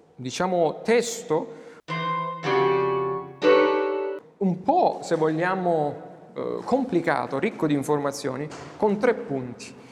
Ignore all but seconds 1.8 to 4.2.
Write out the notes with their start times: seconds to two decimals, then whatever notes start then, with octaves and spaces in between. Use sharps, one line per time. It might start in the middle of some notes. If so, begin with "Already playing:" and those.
1.88 E3 C5
2.43 F2 C#3 F#4 G4 D5
3.42 D4 D#4 G4 A4 B4 C#5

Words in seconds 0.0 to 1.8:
diciamo, testo